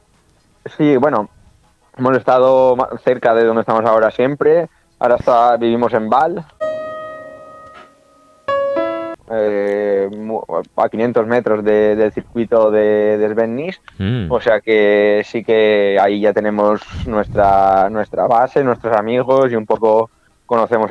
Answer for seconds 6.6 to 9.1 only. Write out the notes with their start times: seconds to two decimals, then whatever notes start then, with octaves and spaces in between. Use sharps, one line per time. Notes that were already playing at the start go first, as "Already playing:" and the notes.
Already playing: D#5
8.48 C#5
8.76 E4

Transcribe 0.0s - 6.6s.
Sí, bueno, hemos estado cerca de donde estamos ahora siempre. Ahora está, vivimos en Val,